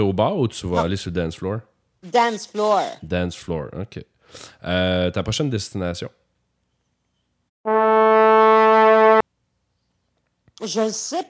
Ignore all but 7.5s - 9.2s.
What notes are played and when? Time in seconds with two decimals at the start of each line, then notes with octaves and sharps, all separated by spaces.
7.67 A3